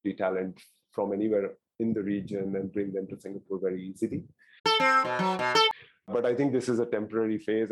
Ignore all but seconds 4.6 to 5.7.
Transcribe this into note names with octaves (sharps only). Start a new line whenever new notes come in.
A4
C4
B2
F#3
B2
A4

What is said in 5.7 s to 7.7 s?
But I think this is a temporary phase.